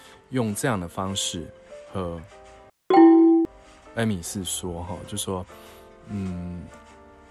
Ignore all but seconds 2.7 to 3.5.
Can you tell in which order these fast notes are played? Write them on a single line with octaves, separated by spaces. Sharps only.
F#4 G5 E4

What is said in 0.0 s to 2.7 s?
用这样的方式和